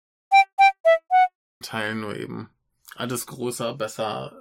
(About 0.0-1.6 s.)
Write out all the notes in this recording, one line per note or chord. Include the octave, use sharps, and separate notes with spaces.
G5
G5
E5
F#5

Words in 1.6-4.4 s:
Teil nur eben alles größer, besser,